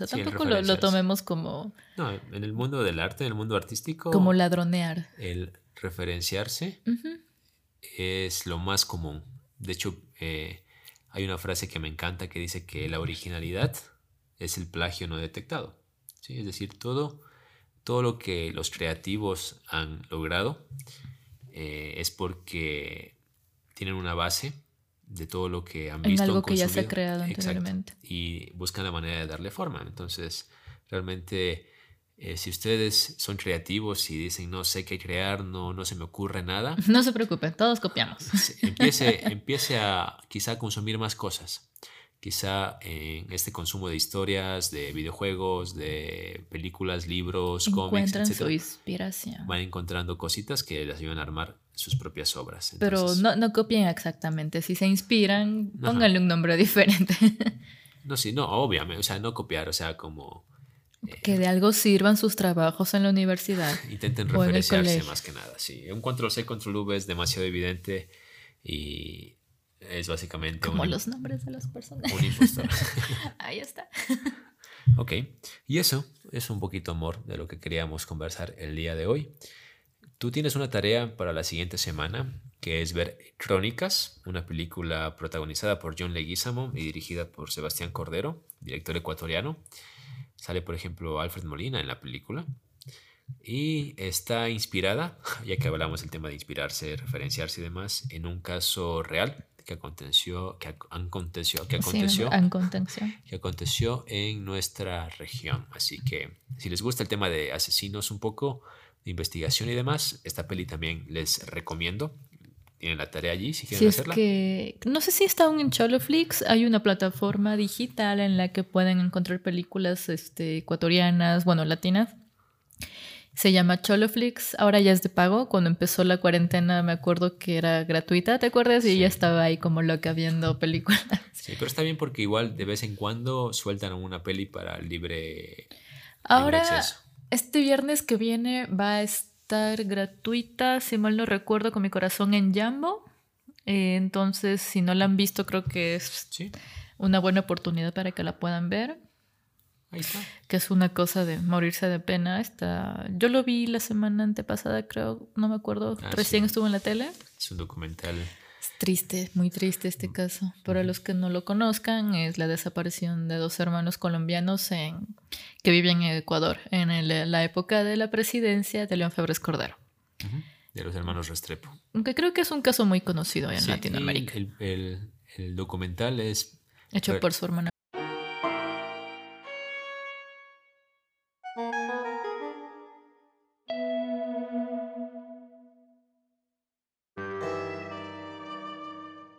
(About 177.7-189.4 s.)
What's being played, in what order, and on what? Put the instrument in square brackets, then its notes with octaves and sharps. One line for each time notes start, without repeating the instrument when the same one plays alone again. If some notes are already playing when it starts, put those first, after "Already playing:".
[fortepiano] D#3 F#4 [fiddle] A#4 G5
[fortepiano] A1 E4 C6
[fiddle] C#5
[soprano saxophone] F#5
A#3
G#5
B3
A#4
G#4
D4
[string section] B3 [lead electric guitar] E5
[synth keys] G2 [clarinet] G4 [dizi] G6
[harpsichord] D#3 E3 [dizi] E5
[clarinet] D#4 [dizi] D5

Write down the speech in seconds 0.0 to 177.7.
sea, Sí, tampoco lo, lo tomemos como, No, en el mundo del arte, en el mundo artístico, como ladronear. el referenciarse es lo más común. De hecho, eh, hay una frase que me encanta que dice que la originalidad es el plagio no detectado. ¿sí? Es decir, todo, todo lo que los creativos han logrado eh, es porque tienen una base de todo lo que han En visto. algo han que ya se ha creado Exacto. anteriormente. Y buscan la manera de darle forma. Entonces, realmente, eh, si ustedes son creativos y dicen no sé qué crear, no, no se me ocurre nada, No se preocupen, todos copiamos. empiece, empiece a quizá consumir más cosas. Quizá en este consumo de historias, de videojuegos, de películas, libros, cómics, Encuentran su etc. inspiración. Van encontrando cositas que les ayudan a armar sus propias obras. Pero no, no copien exactamente. Si se inspiran, Ajá. pónganle un nombre diferente. no, sí, no, obviamente, o sea, no copiar, o sea, como que de algo sirvan sus trabajos en la universidad. intenten referenciarse más que nada. Sí, un control C, control V es demasiado evidente y es básicamente Como un, los nombres de las personas. un impostor. Ahí está. ok, y eso es un poquito amor de lo que queríamos conversar el día de hoy. Tú tienes una tarea para la siguiente semana, que es ver Crónicas, una película protagonizada por John Leguizamo y dirigida por Sebastián Cordero, director ecuatoriano. Sale, por ejemplo, Alfred Molina en la película. Y está inspirada, ya que hablamos del tema de inspirarse, referenciarse y demás, en un caso real que aconteció, que ac- aconteció, que aconteció, Sí, que aconteció en nuestra región. Así que si les gusta el tema de asesinos un poco, de investigación y demás, esta peli también les recomiendo. Tienen la tarea allí si quieren Si es hacerla. que no sé si está aún en Choloflix, hay una plataforma digital en la que pueden encontrar películas este, ecuatorianas, bueno, latinas. Se llama Choloflix, ahora ya es de pago. Cuando empezó la cuarentena me acuerdo que era gratuita, ¿te acuerdas? Y Sí. ya estaba ahí como loca viendo películas. Sí, pero está bien porque igual de vez en cuando sueltan una peli para libre, Ahora, libre este viernes que viene va a estar gratuita, si mal no recuerdo, con mi corazón en Jambo. Eh, entonces, si no la han visto, creo que es Sí, una buena oportunidad para que la puedan ver. Ahí está. Que es una cosa de morirse de pena. Está... Yo lo vi la semana antepasada, creo, no me acuerdo. Ah, Recién sí. estuvo en la tele. Es un documental. Es triste, muy triste este caso. Para los que no lo conozcan, es la desaparición de dos hermanos colombianos en... que viven en Ecuador, en el- la época de la presidencia de León Febres Cordero. De los hermanos Restrepo. Aunque creo que es un caso muy conocido en Sí, Latinoamérica. el- el documental es Hecho por su hermana